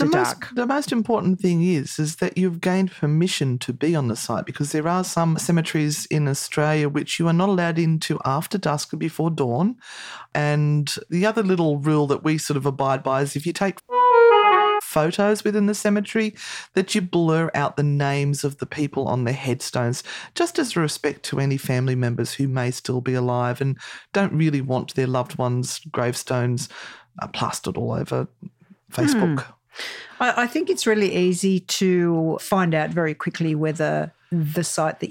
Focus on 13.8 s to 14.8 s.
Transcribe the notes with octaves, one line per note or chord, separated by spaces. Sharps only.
B4
A#4
G#4
G#4
F#4
G#4